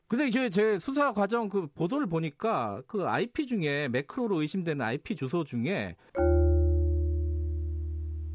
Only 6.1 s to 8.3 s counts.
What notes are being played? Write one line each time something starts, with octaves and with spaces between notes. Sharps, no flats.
D#2 F4 C#5